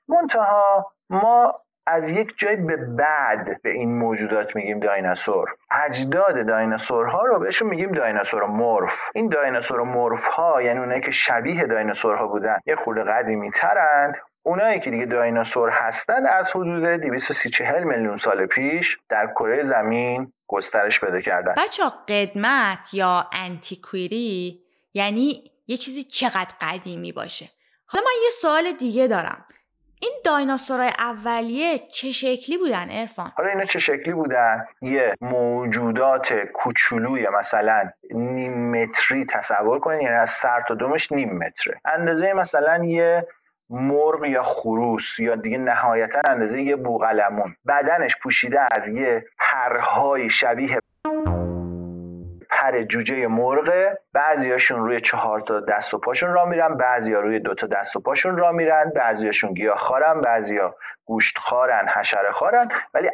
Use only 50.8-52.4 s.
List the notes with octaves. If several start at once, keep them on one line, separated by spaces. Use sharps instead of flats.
D#4
F2